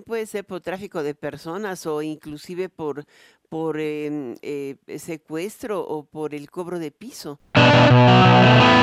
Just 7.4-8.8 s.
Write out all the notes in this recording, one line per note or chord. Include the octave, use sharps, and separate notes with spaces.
B2 D4
B2
B2
F#3
B2
A3
A2 B3